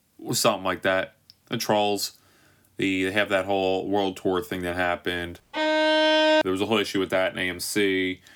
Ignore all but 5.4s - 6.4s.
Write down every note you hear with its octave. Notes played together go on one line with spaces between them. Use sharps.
D#4